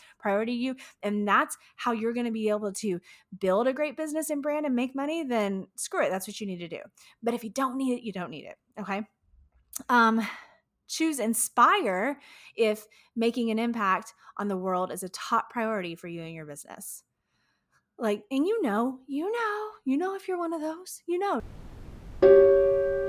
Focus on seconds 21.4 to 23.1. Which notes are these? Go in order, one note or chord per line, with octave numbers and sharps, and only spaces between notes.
G4 C#5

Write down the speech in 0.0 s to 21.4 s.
priority to you and that's how you're going to be able to build a great business and brand and make money, then screw it. That's what you need to do. But if you don't need it, you don't need it. Okay? Um, choose inspire if making an impact on the world is a top priority for you and your business. Like, and you know, you know, you know if you're one of those, you know.